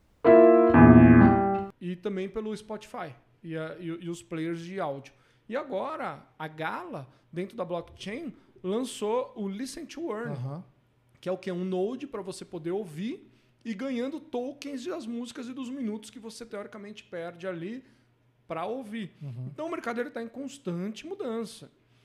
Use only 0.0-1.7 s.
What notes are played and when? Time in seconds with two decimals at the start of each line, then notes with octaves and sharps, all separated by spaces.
0.24 A#3 E4 F4 E5
0.74 A#1 E2
1.21 G3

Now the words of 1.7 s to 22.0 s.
E também pelo Spotify e, a, e, e os players de áudio. E agora, a Gala, dentro da blockchain, lançou o Listen to Earn, Aham. que é o que? Um node para você poder ouvir e ganhando tokens das músicas e dos minutos que você teoricamente perde ali para ouvir. Então o mercado está em constante mudança.